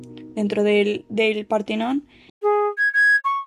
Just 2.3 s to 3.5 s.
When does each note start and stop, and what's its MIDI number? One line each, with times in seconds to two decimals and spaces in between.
2.42 2.67 68
2.78 2.89 92
2.94 3.16 92
3.24 3.39 85